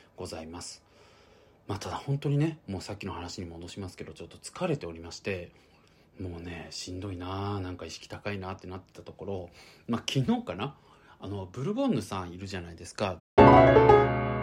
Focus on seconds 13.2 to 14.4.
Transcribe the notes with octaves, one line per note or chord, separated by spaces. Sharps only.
C#2 B2 G#3 C#4 A5
B5
F#5
E5
C#5
A4
G#4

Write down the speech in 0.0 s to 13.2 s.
ございます。まあ、ただ本当にね、もうさっきの話に戻しますけど、ちょっと疲れておりまして、もうねしんどいななんか意識高いなってなってたところまあ昨日かなあのブルボンヌさんいるじゃないですか。